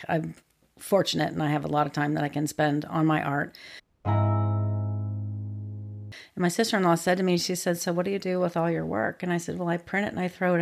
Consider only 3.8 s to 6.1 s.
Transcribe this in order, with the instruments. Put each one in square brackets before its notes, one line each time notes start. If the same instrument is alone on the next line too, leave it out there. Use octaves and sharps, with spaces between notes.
[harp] G#2 G#3 C4 E4 A#5